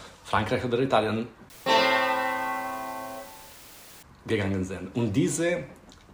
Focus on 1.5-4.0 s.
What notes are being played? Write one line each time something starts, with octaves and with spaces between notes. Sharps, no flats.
A2 A3 C4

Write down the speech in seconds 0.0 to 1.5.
Frankreich oder Italien